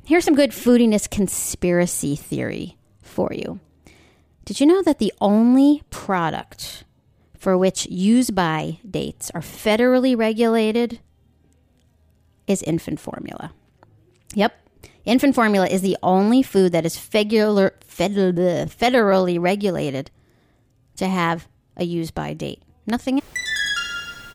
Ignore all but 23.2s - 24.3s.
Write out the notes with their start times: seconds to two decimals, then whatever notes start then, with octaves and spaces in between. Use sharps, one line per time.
23.36 B6
23.46 A6
23.56 G#6
23.66 G#6
23.76 F6